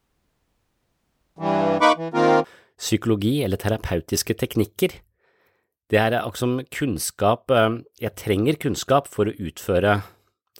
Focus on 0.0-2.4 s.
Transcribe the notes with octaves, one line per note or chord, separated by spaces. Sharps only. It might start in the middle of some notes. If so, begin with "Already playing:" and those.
G2 E3
A#3 D#4 B4 B5 C#6 D6
E3
D#3 A#3 C4 F4 A#4